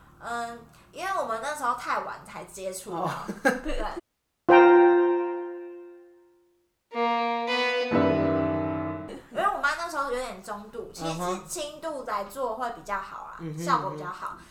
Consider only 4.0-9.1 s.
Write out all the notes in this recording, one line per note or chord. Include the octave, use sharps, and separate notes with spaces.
F4 C5 G5 A#5
A#3
B3 B4
A1 F#2 D#3 G3 B4 E5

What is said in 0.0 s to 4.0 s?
嗯，因为我们那时候太晚才接触到，哦。对，